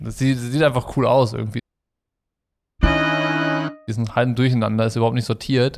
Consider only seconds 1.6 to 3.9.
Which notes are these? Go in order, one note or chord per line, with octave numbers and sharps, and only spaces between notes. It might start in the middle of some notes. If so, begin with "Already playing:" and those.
D#3 C#4 D4 E4 D#5 F#6